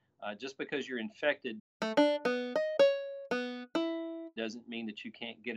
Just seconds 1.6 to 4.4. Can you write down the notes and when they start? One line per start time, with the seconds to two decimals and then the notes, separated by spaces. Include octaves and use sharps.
1.82 A3
1.97 D4
2.25 B3
2.56 D#5
2.79 C#5
3.31 B3
3.75 E4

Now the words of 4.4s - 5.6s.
doesn't mean that you can't get